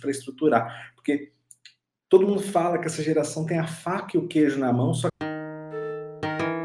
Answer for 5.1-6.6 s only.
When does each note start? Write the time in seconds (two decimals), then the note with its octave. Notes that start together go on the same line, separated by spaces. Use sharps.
5.21 D#3
5.72 A4
6.23 D#3 A#4
6.39 E3